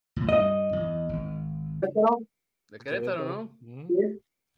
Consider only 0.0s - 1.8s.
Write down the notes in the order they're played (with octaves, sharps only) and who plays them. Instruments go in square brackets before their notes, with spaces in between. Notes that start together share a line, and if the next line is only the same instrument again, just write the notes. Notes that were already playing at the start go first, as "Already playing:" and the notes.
[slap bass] E2 A2
[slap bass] G2 G3 [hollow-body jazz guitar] D#5
[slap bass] E2
G#1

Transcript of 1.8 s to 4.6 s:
Querétaro? De Querétaro, ¿no? Sí.